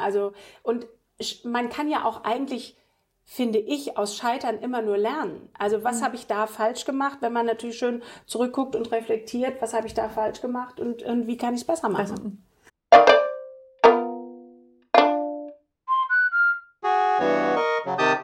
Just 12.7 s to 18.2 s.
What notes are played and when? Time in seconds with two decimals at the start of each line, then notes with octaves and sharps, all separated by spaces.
12.92 D#3 D5 F5
13.07 C5 D5
13.84 B3 F4 A#4
14.94 D4 F4
15.89 C6
16.10 F#6
16.32 F6
16.84 F#4 G#4
17.20 G2 E3 B3 F#4 C#5
17.56 A#4 D#5 C#6
17.86 C#3 F#3
17.98 C3 D#3 G4 A5 D#6 G6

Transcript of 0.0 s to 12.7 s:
Also und man kann ja auch eigentlich finde ich, aus Scheitern immer nur lernen. Also was mhm. habe ich da falsch gemacht, wenn man natürlich schön zurückguckt und reflektiert, was habe ich da falsch gemacht und, und wie kann ich es besser machen.